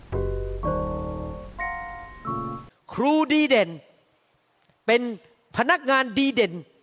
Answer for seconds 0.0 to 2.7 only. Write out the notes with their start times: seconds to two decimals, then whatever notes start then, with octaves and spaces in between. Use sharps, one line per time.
0.12 F#1 F#4 G4 B4 D#5
0.63 D#1 D#3 C5 D5 C#6
1.59 F5 F#5 A#5 C6 A#6 C#7
2.25 A#2 C#3 A3 C#6 E6